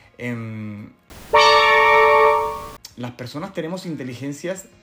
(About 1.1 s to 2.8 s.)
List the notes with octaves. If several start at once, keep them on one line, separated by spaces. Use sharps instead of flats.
A4 D5 A#5 C#6 D6